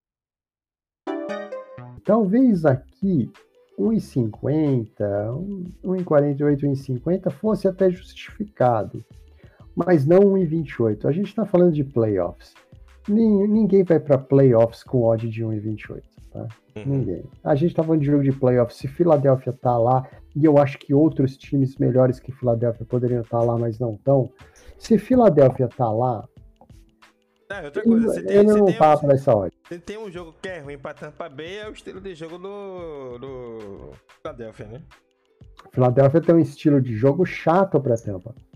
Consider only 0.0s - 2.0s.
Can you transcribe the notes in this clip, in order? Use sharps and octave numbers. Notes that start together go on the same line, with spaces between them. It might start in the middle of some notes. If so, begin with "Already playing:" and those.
D4 E4 F#4 G4 D5
G#3 D5 D#5 F#5 G6 A#6
C5
B2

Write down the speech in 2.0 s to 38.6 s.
Talvez aqui 1,50, 1,48, 1,50 fosse até justificado, mas não 1,28. A gente está falando de playoffs. Ninguém vai para playoffs com odd de 1,28, tá? Uhum. Ninguém. A gente está falando de jogo de playoffs. Se Filadélfia tá lá, e eu acho que outros times melhores que Filadélfia poderiam estar tá lá, mas não estão. Se Filadélfia tá lá, É, outra coisa, se tem, não tem, tá um, hora. se tem um jogo que é ruim pra Tampa Bay, é o estilo de jogo do. do. Philadelphia, né? Philadelphia tem um estilo de jogo chato pra Tampa.